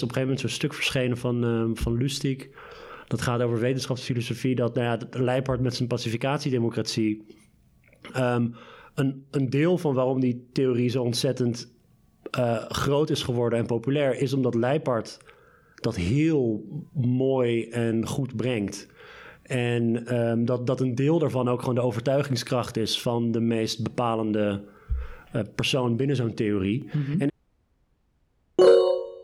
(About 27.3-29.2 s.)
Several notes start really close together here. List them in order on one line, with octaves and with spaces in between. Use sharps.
F#4 C#5 C5 A#4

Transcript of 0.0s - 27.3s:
op een gegeven moment zo'n stuk verschenen van, van Lustig. Dat gaat over wetenschapsfilosofie. Dat nou ja, Leijphart met zijn pacificatiedemocratie Ehm, een, een deel van waarom die theorie zo ontzettend eh, groot is geworden en populair, is omdat Leipart dat heel mooi en goed brengt. En ehm, dat, dat een deel daarvan ook gewoon de overtuigingskracht is van de meest bepalende eh, persoon binnen zo'n theorie. En